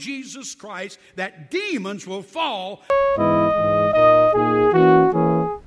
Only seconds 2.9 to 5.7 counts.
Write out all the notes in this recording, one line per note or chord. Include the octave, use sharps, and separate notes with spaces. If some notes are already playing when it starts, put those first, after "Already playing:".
Already playing: C#5
G#2 E3 B3 E4 D#5
G#2 E3 G#3
A#2 A#3 D#4 D#5
A#2 A#3 D#4 G#4
E3 A#3 C#4 F#4
E3 A#3 C#4 E4 G#4